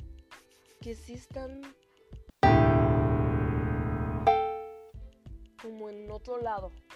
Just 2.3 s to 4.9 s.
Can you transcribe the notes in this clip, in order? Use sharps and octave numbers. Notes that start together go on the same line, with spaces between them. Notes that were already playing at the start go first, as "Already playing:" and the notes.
E1 D2 A2 G4
A4 F5 G5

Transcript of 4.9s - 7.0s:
como en otro lado,